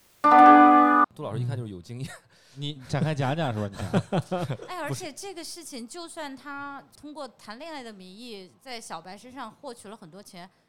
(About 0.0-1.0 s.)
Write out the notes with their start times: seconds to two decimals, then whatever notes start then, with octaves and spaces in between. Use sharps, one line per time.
0.24 D4
0.31 B3
0.38 D4
0.46 G#4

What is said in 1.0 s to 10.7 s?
杜老师一看就是有经验，你展开讲讲是吧？你看， 哎，而且这个事情，就算他通过谈恋爱的名义在小白身上获取了很多钱，